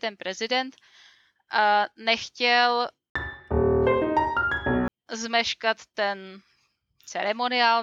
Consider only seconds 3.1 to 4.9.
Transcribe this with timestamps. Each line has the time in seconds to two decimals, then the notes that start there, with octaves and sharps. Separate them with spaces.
3.15 A6
3.51 D#1
3.87 C5
4.02 D#4
4.17 A#5
4.37 F6
4.51 G#6
4.66 B1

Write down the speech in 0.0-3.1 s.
ten prezident, nechtěl